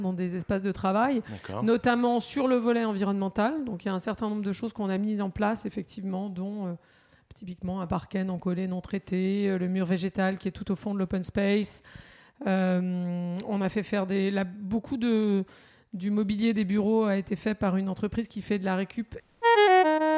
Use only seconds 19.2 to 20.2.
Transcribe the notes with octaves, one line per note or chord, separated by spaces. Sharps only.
A#4
G#4
F#4
D#4
D#4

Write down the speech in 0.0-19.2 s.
dans des espaces de travail, notamment sur le volet environnemental. Donc il y a un certain nombre de choses qu'on a mises en place, effectivement, dont typiquement un parquet non collé, non traité, le mur végétal qui est tout au fond de l'open space. on a fait faire des, beaucoup de du mobilier des bureaux a été fait par une entreprise qui fait de la récup